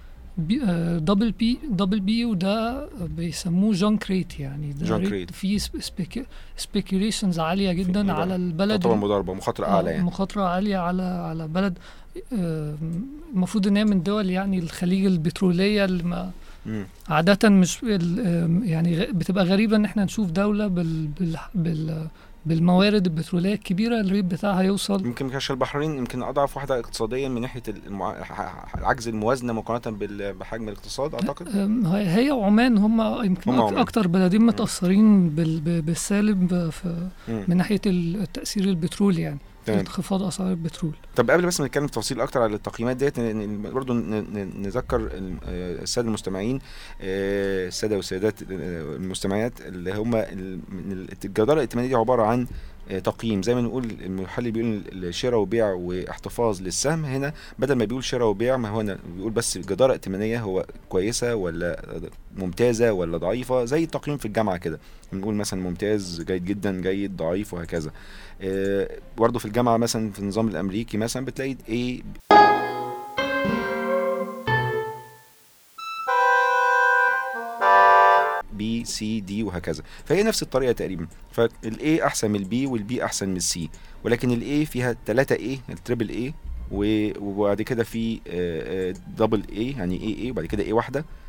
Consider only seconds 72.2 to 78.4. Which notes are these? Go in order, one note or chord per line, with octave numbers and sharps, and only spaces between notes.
B2 C4 G#4
C#4 C5
G3 A#3
B2 A4
E6
B4 C5 G5
A#3
G4 A4 B4 C5 D5 F5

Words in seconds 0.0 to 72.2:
B آه double B double B وده بيسموه junk rate يعني ده junk rate rate. فيه speculations عالية جدا على البلد طبعا مضاربة مخاطرة أعلى آه، يعني مخاطرة عالية على على بلد آه، المفروض إن هي من دول يعني الخليج البترولية اللي ما مم. عادة مش يعني بتبقى غريبة إن إحنا نشوف دولة بال بال بال بالموارد البترولية الكبيرة الريت بتاعها يوصل يمكن عشان البحرين يمكن أضعف واحدة اقتصاديا من ناحية المع... العجز الموازنة مقارنة بحجم الاقتصاد أعتقد هي وعمان هم يمكن هم. أكتر بلدين متأثرين بال- بالسالب في. من ناحية التأثير البترولي يعني تمام. انخفاض أسعار البترول طب قبل بس ما نتكلم تفاصيل أكتر على التقييمات ديت ن- نذكر آه، السادة المستمعين آه، السادة والسيدات آه، المستمعات اللي هم الجدارة الائتمانية دي عبارة عن تقييم. زي ما نقول المحلل بيقول الشراء وبيع واحتفاظ للسهم. هنا بدل ما بيقول شراء وبيع ما هو هنا بيقول بس جدارة ائتمانية هو كويسة ولا ممتازة ولا ضعيفة؟ زي التقييم في الجامعة كده. بنقول مثلا ممتاز جيد جدا جيد ضعيف وهكذا. آه، برضه في الجامعة مثلا في النظام الأمريكي مثلا بتلاقي A